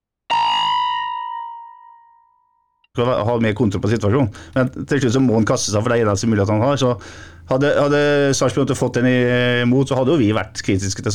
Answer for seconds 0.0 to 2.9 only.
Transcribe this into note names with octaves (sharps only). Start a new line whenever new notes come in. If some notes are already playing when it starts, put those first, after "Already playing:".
A#5 B5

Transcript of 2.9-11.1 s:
skal ha mer kontroll på situasjonen. Men til slutt så må han kaste seg, for det er eneste mulighet han har. Så hadde, hadde Sarpsborg fått den imot, så hadde jo vi vært kritiske til